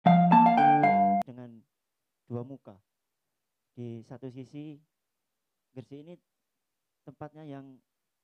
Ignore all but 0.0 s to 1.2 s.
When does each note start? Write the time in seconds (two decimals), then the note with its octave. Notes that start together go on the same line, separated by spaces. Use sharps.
0.06 F3 F5
0.32 A#3 A5
0.46 F5
0.57 D3 G5
0.83 G2 F5